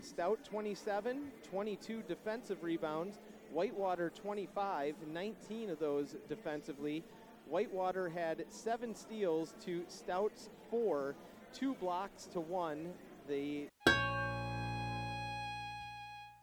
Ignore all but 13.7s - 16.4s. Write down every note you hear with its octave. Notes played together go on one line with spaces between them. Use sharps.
A#1 C#5 G#5 G6